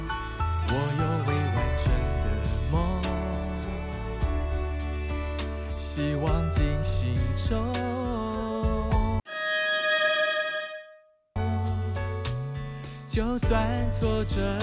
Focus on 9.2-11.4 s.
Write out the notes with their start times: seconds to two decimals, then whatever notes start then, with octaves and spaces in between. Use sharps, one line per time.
9.32 D#5 G#6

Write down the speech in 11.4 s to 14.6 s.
就算挫折